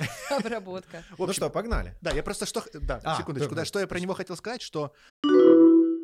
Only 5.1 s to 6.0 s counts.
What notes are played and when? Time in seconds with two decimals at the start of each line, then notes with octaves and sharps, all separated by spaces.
5.24 D4
5.29 F#4
5.34 B4
5.39 E4